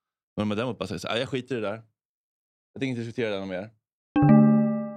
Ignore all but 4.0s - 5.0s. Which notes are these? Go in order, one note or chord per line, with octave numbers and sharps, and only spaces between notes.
D4
D3
A3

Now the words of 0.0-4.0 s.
Men om jag däremot bara säger så här, "Nej, jag skiter i det där. Jag tänker inte diskutera det här mer.